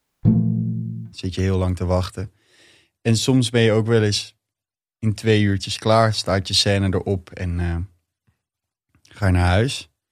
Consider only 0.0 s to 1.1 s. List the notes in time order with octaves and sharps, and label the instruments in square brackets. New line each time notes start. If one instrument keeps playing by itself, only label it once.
[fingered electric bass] A#2 E3 F3 A3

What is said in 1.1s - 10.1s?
Zit je heel lang te wachten. En soms ben je ook wel eens in twee uurtjes klaar. Staat je scène erop en eh, ga je naar huis.